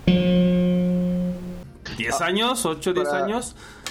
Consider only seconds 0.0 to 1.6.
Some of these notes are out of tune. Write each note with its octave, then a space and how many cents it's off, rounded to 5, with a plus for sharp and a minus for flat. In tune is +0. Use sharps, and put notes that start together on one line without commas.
F3 +45